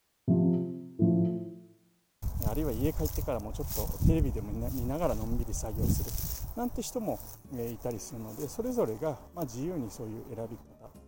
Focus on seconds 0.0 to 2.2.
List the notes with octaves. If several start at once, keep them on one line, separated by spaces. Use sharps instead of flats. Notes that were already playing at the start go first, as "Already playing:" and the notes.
C3 F3
A2 F3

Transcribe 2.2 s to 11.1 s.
あるいは家帰ってからもちょっとテレビでも見ながらのんびり作業するなんて人も、いたりするのでそれぞれが、ま、自由にそういう選び方